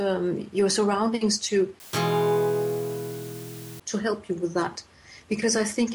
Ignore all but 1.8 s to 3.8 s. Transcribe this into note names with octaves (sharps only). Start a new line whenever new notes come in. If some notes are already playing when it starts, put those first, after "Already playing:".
B2 E3 G#3 F4